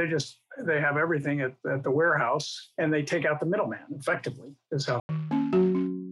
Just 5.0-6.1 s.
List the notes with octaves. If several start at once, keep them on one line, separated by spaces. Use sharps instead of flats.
D#3
A#3 C#4
F#3 F#4
C#4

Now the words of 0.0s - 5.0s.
they just they have everything at, at the warehouse and they take out the middleman effectively is how